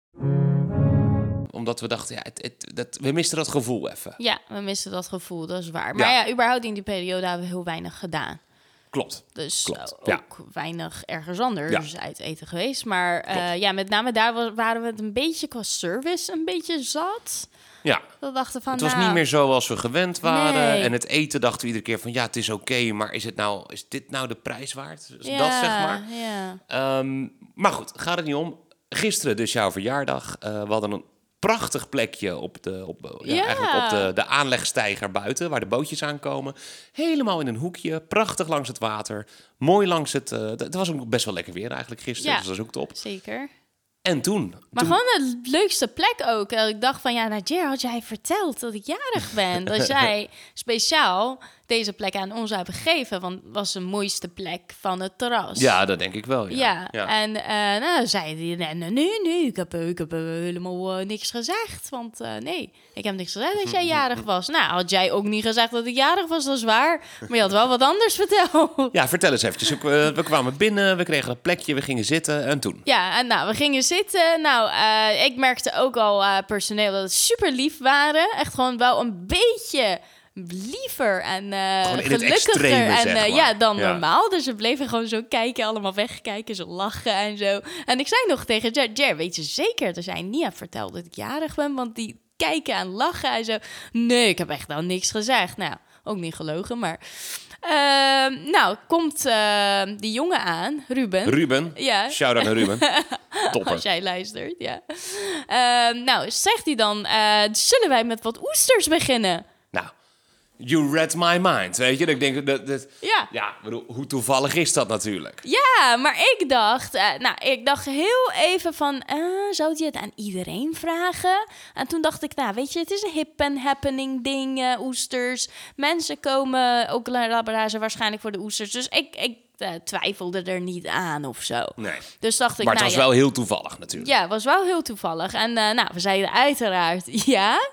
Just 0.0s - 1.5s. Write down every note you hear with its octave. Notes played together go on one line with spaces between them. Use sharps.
C#3 F3
F#1 F2 A2 D3 G#3 C#4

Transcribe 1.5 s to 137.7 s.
Omdat we dachten, ja, het, het, dat, we misten dat gevoel even. Ja, we missen dat gevoel, dat is waar. Maar Ja. ja, überhaupt in die periode hebben we heel weinig gedaan. Klopt. Dus Klopt, eh, ja. ook weinig ergens anders uit eten geweest. Maar eh, Klopt. ja, met name daar wa- waren we het een beetje qua service een beetje zat. Ja, We dachten van, het was nou, niet meer zoals we gewend waren. Nee. En het eten dachten we iedere keer van, ja, het is oké, maar is, het nou, is dit nou de prijs waard? Ja, dat zeg maar. Ja. Ehm, maar goed, gaat het niet om. Gisteren dus jouw verjaardag. Eh, we hadden een prachtig plekje op de, op, ja, Ja. Eigenlijk op de, de aanlegsteiger buiten, waar de bootjes aankomen. Helemaal in een hoekje, prachtig langs het water. Mooi langs het... eh, het was ook best wel lekker weer eigenlijk gisteren, Ja. dus dat is ook top. Zeker. En toen... Maar toen gewoon de leukste plek ook. Ik dacht van, ja, nou, Jer, had jij verteld dat ik jarig ben? Dat jij speciaal deze plek aan ons hebben gegeven. Want het was de mooiste plek van het terras. ja, dat denk ik wel. Ja, Ja, en eh nou zei hij, nee, nee, ik heb, ik heb eh, helemaal eh, niks gezegd. Want nee, ik heb niks gezegd dat jij jarig was. Nou, had jij ook niet gezegd dat ik jarig was, dat is waar. Maar je had wel wat anders verteld. Ja, vertel eens eventjes. We, we kwamen binnen, we kregen een plekje, we gingen zitten en toen? Ja, en nou, we gingen zitten. Nou, ik merkte ook al personeel dat het super lief waren. Echt gewoon wel een beetje liever en eh gelukkiger en zeg eh, maar. ja, dan Ja. normaal. Dus ze bleven gewoon zo kijken, allemaal wegkijken, zo lachen en zo. En ik zei nog tegen Jer, Jer, weet je zeker dat jij niet hebt verteld dat ik jarig ben? Want die kijken en lachen en zo. Nee, ik heb echt nou niks gezegd. Nou, ook niet gelogen, maar... Ehm, nou, komt eh, die jongen aan, Ruben. Ruben, Ja. shout-out naar Ruben. Topper. Als jij luistert, ja. Ehm, nou, zegt hij dan, eh, zullen wij met wat oesters beginnen? You read my mind, weet je. Ik denk, dat, dat, Ja. ja, bedoel, hoe toevallig is dat natuurlijk? Ja, maar ik dacht, eh, nou, ik dacht heel even van, eh, zou je het aan iedereen vragen? En toen dacht ik, nou, weet je, het is een hip and happening ding, eh, oesters. Mensen komen ook naar Labrador waarschijnlijk voor de oesters. Dus ik, ik eh, twijfelde er niet aan of zo. Nee. Dus dacht ik, Maar het nou was ja, wel heel toevallig natuurlijk. Ja, het was wel heel toevallig. En eh, nou, we zeiden uiteraard ja.